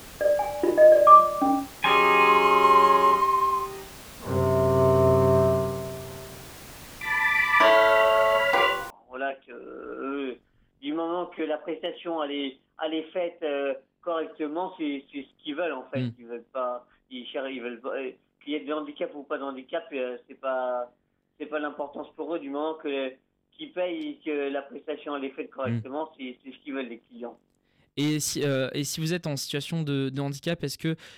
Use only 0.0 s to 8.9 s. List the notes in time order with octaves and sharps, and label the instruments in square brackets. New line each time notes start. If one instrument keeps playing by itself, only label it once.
[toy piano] D5
G#5
F4
D#5
D5
D6
C#4
[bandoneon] F#3 C#4 G#4 [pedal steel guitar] D#4 G4 G#5 [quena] C6
[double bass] F#2 C3
[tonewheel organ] A5 B5 D6
[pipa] A3 E4 [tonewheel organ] C#5 B5 F6
[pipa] F4 G4 B4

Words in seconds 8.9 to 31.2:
Voilà que du moment que la prestation elle est elle est faite correctement, c'est c'est ce qu'ils veulent en fait. Hmm. Ils veulent pas, ils, ils veulent pas qu'il y ait de handicap ou pas de handicap, euh, c'est pas c'est pas l'importance pour eux du moment que qu'ils payent et que la prestation elle est faite correctement, mm. c'est ce qu'ils veulent les clients. Et si, euh, et si vous êtes en situation de, handicap, est-ce que